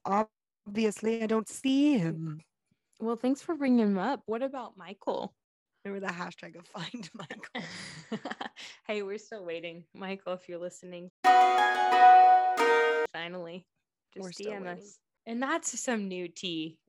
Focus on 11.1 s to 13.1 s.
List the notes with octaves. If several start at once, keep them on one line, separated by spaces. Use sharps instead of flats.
F#4 B4 D#5 F5
F5
G#5
F#5
F#4 B4 D#5
D#4 A#4 D#5 F5